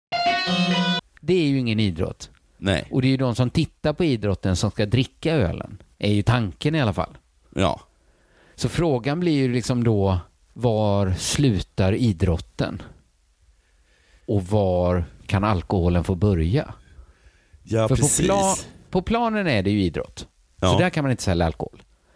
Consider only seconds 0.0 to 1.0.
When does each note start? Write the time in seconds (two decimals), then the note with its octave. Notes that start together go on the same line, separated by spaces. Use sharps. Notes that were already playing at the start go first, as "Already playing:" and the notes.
0.13 F5
0.27 F#4
0.47 F3 F#3
0.71 B4 B5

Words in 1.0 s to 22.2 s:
Det är ju ingen idrott. Nej. Och det är ju de som tittar på idrotten som ska dricka ölen. Är ju tanken i alla fall. Ja. Så frågan blir ju liksom då, var slutar idrotten? Och var kan alkoholen få börja? Ja, För precis. På, pla- på planen är det ju idrott. Ja. Så där kan man inte sälja alkohol.